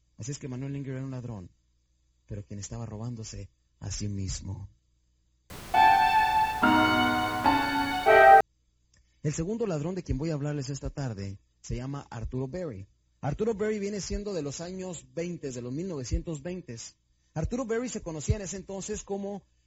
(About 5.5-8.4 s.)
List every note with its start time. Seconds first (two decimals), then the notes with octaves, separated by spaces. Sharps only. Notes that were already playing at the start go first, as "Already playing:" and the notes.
5.74 F#5 G5 A5
6.62 G#2 B2 F#5 F6
7.44 C#4 F#5 A5
8.06 G4 A4 D#5 E5 G5